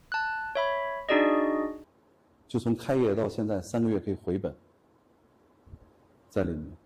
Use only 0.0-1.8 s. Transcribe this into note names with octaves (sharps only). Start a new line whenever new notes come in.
A5 F#6
C#5 E5 B5
D4 D#4 F#4 G#4 D5 D#5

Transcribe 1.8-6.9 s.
就从开业到现在三个月可以回本，在里面。